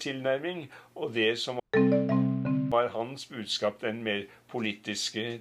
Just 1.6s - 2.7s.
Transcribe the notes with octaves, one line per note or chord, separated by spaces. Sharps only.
C3 G3 C4 A4
D5
C3 G3 C4 E5
D3 C4